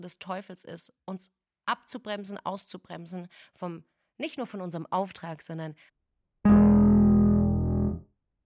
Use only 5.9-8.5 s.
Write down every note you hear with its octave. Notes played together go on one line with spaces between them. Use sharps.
E1 G#3